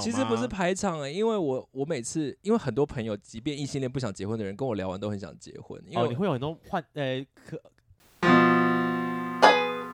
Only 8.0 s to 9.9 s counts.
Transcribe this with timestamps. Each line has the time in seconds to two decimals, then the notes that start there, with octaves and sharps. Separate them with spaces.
8.23 B2 F3
9.42 G#4 B4 G#5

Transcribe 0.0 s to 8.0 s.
其实不是排场哎，因为我我每次，因为很多朋友，即便异性恋不想结婚的人，跟我聊完都很想结婚。因为你会有很多幻呃，可